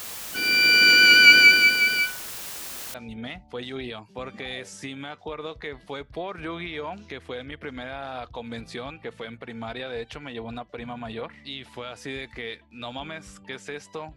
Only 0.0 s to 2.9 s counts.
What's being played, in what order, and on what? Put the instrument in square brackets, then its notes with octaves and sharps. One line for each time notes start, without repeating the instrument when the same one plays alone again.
[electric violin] F#6 D7